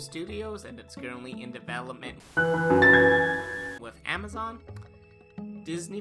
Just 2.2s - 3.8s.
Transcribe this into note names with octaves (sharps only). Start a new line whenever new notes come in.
E3 F#6
E3
F#2
A6
E3
G#6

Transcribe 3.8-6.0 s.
with Amazon. Disney